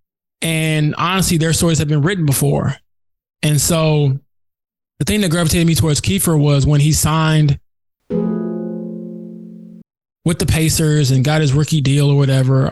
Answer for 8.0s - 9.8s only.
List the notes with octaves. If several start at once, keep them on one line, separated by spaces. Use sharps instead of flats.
F3 F#3 A3 B3 G#4 B4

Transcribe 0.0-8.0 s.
And honestly, their stories have been written before. And so the thing that gravitated me towards Keifer was when he signed